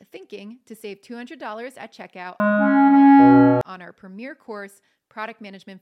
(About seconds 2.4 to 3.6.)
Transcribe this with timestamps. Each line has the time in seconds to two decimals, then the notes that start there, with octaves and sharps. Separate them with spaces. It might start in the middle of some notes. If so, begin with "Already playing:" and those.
Already playing: G#3
2.58 C#4
2.89 C#4
3.19 B2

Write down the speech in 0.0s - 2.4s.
THINKING to save $200 at checkout